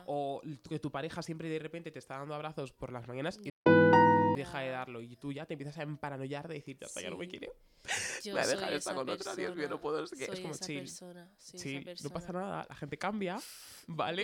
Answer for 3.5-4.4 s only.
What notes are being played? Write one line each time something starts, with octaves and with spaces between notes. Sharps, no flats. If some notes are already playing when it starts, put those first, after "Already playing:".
G#2 E3 B3 B4
A#5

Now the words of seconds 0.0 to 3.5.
O que tu pareja siempre de repente te está dando abrazos por las mañanas y